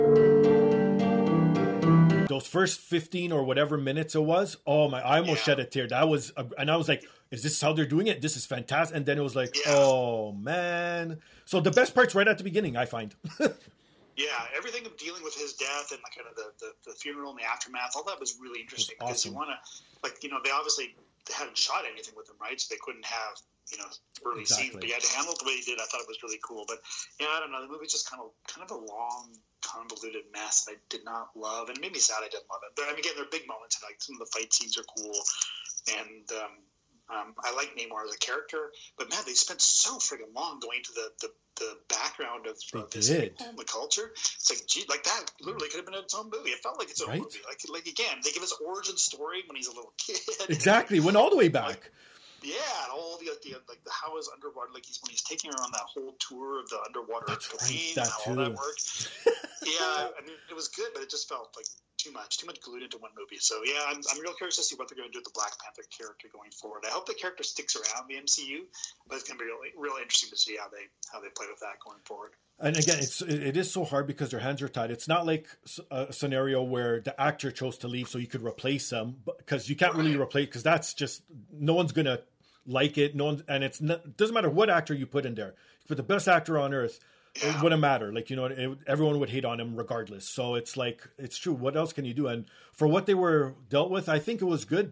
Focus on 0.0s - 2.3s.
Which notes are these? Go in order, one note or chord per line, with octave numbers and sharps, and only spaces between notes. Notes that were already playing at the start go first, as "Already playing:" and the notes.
Already playing: D3 A#3
G3
A#3 D4 G4
G3
A#3 D4 G4
E3
G3 A#3
E3
G3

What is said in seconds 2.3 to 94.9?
Those first fifteen or whatever minutes it was, oh my! I almost yeah. shed a tear. That was, and I was like, "Is this how they're doing it? This is fantastic!" And then it was like, yeah. "Oh man!" So the best part's right at the beginning, I find. Yeah, everything of dealing with his death and like kind of the, the, the funeral and the aftermath, all that was really interesting was because you want to, like, you know, they obviously hadn't shot anything with him, right? So they couldn't have, you know, early exactly. scenes, but he had to handle it the way he did. I thought it was really cool. But yeah, I don't know. The movie's just kind of kind of a long, convoluted mess that I did not love, and it made me sad I didn't love it. But I mean, again, there are big moments, and like some of the fight scenes are cool, and um, um, I like Namor as a character. But man, they spent so freaking long going to the the the background of, of this people the culture. It's like, gee, like that literally could have been its own movie. It felt like its own right? movie. Like, like again, they give us origin story when he's a little kid. Exactly, went all the way back. Like, yeah, and all the, the like the how is underwater like he's when he's taking her on that whole tour of the underwater That's right, that all that worked. yeah, I mean it was good, but it just felt like too much, too much glued into one movie. So yeah, I'm, I'm real curious to see what they're going to do with the Black Panther character going forward. I hope the character sticks around the MCU, but it's going to be really, really interesting to see how they how they play with that going forward. And again, it's it is so hard because their hands are tied. It's not like a scenario where the actor chose to leave so you could replace them, because you can't right. really replace because that's just no one's gonna like it. No one, and it's not, doesn't matter what actor you put in there. You put the best actor on earth it wouldn't matter. Like you know, it, everyone would hate on him regardless. So it's like it's true. What else can you do? And for what they were dealt with, I think it was good.